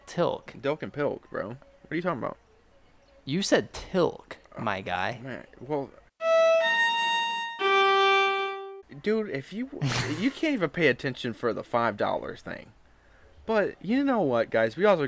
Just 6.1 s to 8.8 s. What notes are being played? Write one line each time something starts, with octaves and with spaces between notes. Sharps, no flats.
E5
A#5
G4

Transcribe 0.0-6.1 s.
tilk. dilk and pilk, bro. What are you talking about, You said tilk, my guy. man? Well,